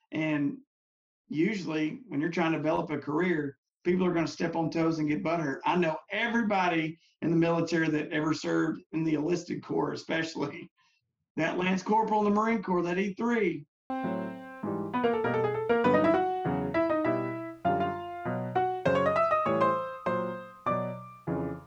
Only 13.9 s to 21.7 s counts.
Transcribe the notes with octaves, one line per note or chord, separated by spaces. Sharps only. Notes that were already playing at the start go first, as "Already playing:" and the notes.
Already playing: C4 C5
A2 F#3
G#2 E3 G3
B3 B4
A#3 A#4
A4
B2 G3 A#3 A#4
A4
G#4
A4
A#3 A#4
G2 D3 F#3 B3 B4
D#4 D#5
E4 E5
F#4 F#5
E2 C#3 F#3
E4 E5
D#4 D#5
B2 G3 E4 E5
F#2 D3 G3 F4 F5
F4 F5
B2 F#3
F#4 F#5
F#2 C#3 F#3 C5 C6
C#5 C#6
D#5 D#6
E5 E6
D#5 D#6
A2 E3 G3 C#5 C#6
C5 C6
A#2 F#3 C5 C6
B2 F#3 D5 D6
F2 C#3 E3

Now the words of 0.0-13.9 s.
And usually, when you're trying to develop a career, people are going to step on toes and get butthurt. I know everybody in the military that ever served in the enlisted corps, especially that Lance Corporal in the Marine Corps, that E3